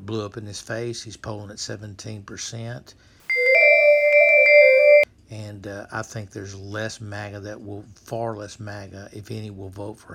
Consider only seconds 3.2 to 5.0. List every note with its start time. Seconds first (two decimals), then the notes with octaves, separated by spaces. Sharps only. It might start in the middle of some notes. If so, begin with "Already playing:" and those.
3.30 C7
3.36 B4
3.46 C5 C7
3.54 E5 D7
3.61 D5 C7
3.71 E5
3.79 D5
4.01 D5
4.12 D5 D7
4.20 E5
4.29 D5 D7
4.37 C5
4.45 D5 C7
4.61 C5
4.78 D5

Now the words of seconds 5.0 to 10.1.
And uh, I think there's less MAGA that will, far less MAGA, if any, will vote for